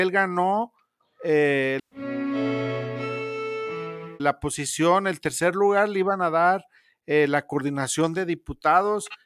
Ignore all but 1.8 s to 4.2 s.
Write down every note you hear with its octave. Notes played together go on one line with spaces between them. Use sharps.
B2 C#4
A4 E5
A4 E6
E3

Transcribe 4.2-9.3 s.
la posición, el tercer lugar le iban a dar eh, la coordinación de diputados